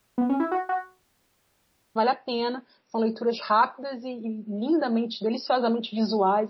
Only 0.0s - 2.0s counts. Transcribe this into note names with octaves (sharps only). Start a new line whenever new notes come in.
B3
C#4
E4
F#4
F#4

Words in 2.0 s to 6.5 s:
vale a pena. São leituras rápidas e, e lindamente, deliciosamente visuais.